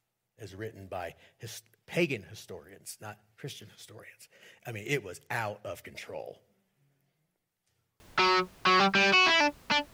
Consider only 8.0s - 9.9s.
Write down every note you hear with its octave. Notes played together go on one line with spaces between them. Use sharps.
F#3
F#3
G3
G3
F#4
E4
D4
D4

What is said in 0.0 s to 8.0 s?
as written by his, pagan historians, not Christian historians. I mean, it was out of control.